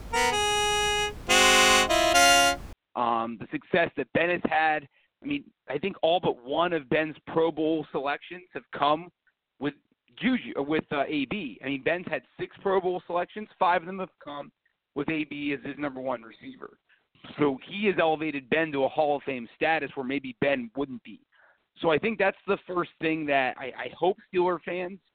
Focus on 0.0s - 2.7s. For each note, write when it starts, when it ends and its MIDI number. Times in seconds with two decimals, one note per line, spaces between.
0.13 0.30 59
0.13 0.30 70
0.32 1.06 68
1.30 1.83 56
1.30 1.83 60
1.30 1.83 66
1.89 2.11 64
1.89 2.11 65
1.89 2.11 75
2.14 2.50 61
2.14 2.50 65
2.14 2.50 77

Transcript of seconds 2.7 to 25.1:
um, the success that Ben has had I mean, I think all but one of Ben's Pro Bowl selections have come with Juju uh, with uh, AB. I mean, Ben's had six Pro Bowl selections. Five of them have come with AB as his number one receiver. So he has elevated Ben to a Hall of Fame status where maybe Ben wouldn't be. So I think that's the first thing that I, I hope Steeler fans